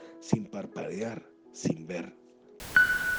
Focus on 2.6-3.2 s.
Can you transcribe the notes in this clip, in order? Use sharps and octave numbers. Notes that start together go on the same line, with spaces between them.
F#6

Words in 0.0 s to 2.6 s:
sin parpadear, sin ver.